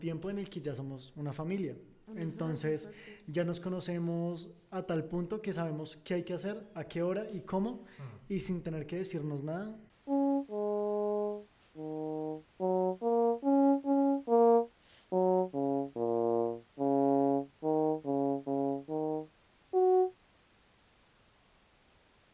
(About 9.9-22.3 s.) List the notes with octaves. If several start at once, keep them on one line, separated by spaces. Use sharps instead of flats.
C#4
G#3
D#3
F#3
A#3
C#4
C#4
A#3
F#3
C#3
A#2
C#3
D#3
C#3
C#3
D#3
F#4